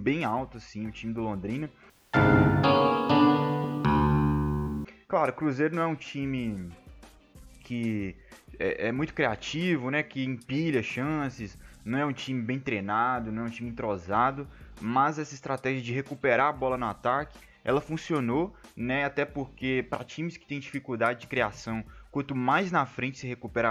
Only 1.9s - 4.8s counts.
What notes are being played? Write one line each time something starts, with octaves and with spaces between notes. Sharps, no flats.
G1 C2 G#2 F5 A5
A#3 B3 C#4 G#4
D3 B3 D4
D2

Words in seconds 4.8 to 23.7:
Claro, o Cruzeiro não é um time que é, é muito criativo, né? Que empilha chances, não é um time bem treinado, não é um time entrosado, mas essa estratégia de recuperar a bola no ataque ela funcionou, né? Até porque para times que têm dificuldade de criação, quanto mais na frente se recupera